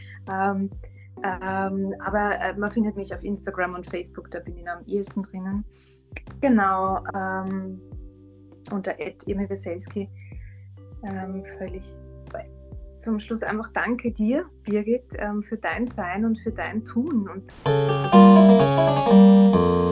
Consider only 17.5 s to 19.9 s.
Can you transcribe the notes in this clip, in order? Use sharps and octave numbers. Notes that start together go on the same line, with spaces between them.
C#3 A4
G4
G4
G3 A#3 F4
E4
A#3
C#3 C#4
E4
D4
C#4
G3 A#3
F2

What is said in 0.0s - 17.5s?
ähm, ähm, aber äh, man findet mich auf Instagram und Facebook, da bin ich am ehesten drinnen. Genau, ähm, unter Emi Weselski. Ähm, völlig zum Schluss einfach danke dir, Birgit, ähm, für dein Sein und für dein Tun und